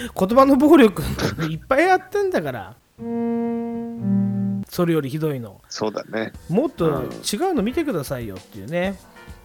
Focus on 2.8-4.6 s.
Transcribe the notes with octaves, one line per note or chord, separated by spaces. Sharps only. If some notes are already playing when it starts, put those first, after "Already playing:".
A#3
A#2 G3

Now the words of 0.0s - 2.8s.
言葉の暴力いっぱいやってんだから。